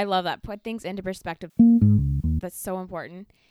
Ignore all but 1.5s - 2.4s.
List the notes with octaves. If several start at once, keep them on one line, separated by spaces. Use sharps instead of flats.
A#3
G#2
C#2
D#2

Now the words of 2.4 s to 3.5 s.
That's so important.